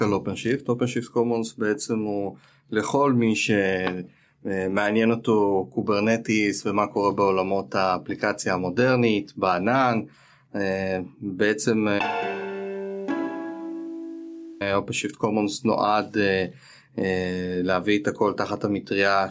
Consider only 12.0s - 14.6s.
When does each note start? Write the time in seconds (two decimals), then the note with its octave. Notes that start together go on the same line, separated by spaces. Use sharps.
12.01 A#4 C#5 F5 F#5 A5
12.22 G3
13.08 C#4 E4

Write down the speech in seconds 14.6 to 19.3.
OpenShift Commons נועד אה, להביא את הכל תחת המטריה